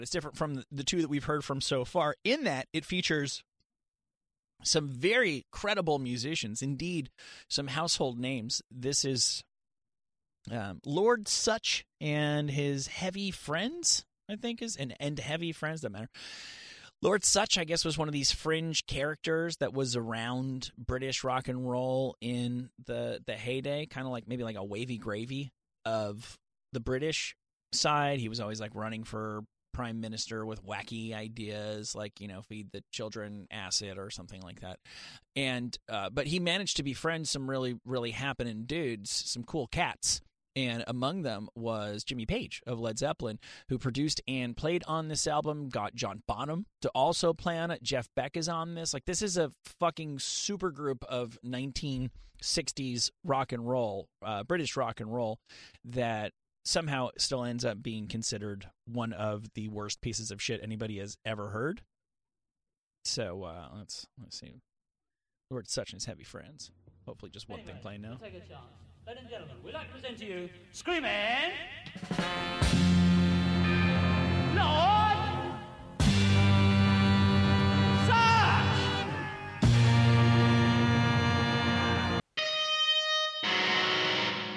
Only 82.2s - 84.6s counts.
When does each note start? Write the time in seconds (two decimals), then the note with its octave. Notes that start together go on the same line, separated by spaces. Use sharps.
82.38 D#5
83.44 G#2 F#3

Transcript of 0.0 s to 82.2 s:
it's different from the, two that we've heard from so far. In that, it features some very credible musicians, indeed, some household names. This is um, Lord Sutch and his heavy friends, I think is, and, and heavy friends, doesn't matter. Lord Sutch, I guess, was one of these fringe characters that was around British rock and roll in the the heyday, kind of like maybe like a wavy gravy of the British side. He was always like running for prime minister with wacky ideas like you know feed the children acid or something like that and uh, but he managed to befriend some really really happening dudes some cool cats and among them was Jimmy Page of Led Zeppelin, who produced and played on this album. Got John Bonham to also play on it. Jeff Beck is on this. Like, this is a fucking super group of 1960s rock and roll, uh, British rock and roll, that somehow still ends up being considered one of the worst pieces of shit anybody has ever heard. So uh, let's let's see. Lord Sutch and his heavy friends. Hopefully, just one Anyway, thing playing now. Take a chance. Ladies and gentlemen, we'd like to present to you Screaming Lord